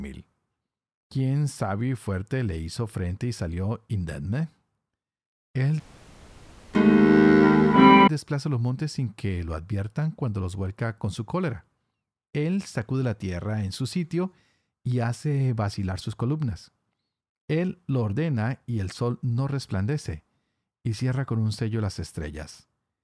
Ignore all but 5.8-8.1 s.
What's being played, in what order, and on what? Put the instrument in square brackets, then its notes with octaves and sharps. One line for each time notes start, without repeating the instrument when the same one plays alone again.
[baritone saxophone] D#2 [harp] G#3 A3 D#4
[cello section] G3 C4 [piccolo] B5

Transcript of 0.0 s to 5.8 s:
mil. ¿Quién sabio y fuerte le hizo frente y salió indemne? Él